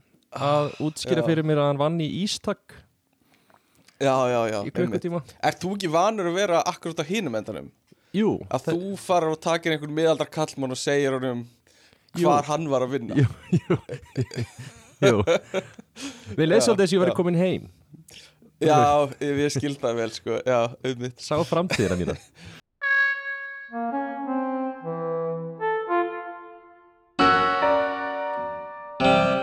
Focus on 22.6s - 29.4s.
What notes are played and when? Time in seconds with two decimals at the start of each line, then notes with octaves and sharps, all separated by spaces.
22.82 C#5
23.71 A#3
23.92 C#4
24.24 C4
24.83 E3
25.61 A4
25.89 F4
27.19 C#4 F#4 A#4 E6 F#6
27.62 D5 A#5
29.00 C3 G3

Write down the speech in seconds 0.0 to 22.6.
að útskýra fyrir mér að hann vann í ístak Já, já, já, í klukkutíma. Er þú ekki vanur að vera akkurat á hinum endanum? Jú, Að þú farar og takir einhvern miðaldar kallmann og segir honum hvar hann var að vinna? Jú, jú, jú. Við leysum þess að ég já. komin heim. Já, ég, ég skil það vel sko. Já, auðvitað sá framtíðina mína.